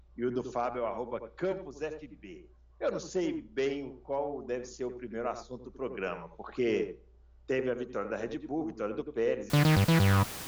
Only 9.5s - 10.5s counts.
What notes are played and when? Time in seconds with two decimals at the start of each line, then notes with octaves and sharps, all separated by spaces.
9.53 D3
9.65 D#3
9.77 G2
9.88 E3
10.00 G2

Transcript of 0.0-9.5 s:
e o do Fábio arroba Campos FB. Eu não sei bem qual deve ser o primeiro assunto do programa, porque teve a vitória da Red Bull, vitória do Pérez